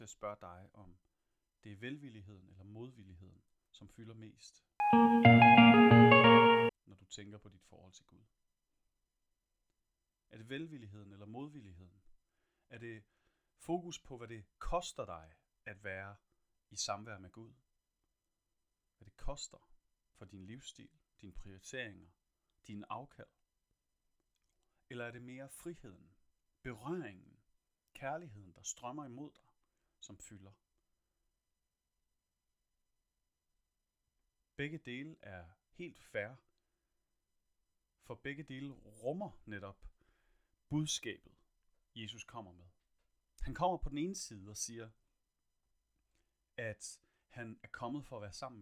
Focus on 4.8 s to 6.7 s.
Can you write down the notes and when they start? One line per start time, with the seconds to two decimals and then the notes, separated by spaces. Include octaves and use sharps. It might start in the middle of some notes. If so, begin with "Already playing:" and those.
Already playing: G#5
4.93 A#3
5.25 A#2 F5
5.42 G#5
5.57 A#3 F5
5.74 G#4
5.91 A#2 G#4
6.12 C#5
6.24 A#3 A#4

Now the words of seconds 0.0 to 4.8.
at spørge dig om, det er velvilligheden eller modvilligheden, som fylder mest,